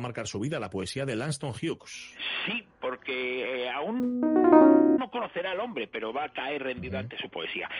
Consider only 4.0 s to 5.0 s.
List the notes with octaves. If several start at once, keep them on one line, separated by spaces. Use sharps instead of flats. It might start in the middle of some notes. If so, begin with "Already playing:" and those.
Already playing: B3
D#4
F#4
F4
D#4
C#4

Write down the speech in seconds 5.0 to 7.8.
no conocerá al hombre, pero va a caer rendido ante su poesía.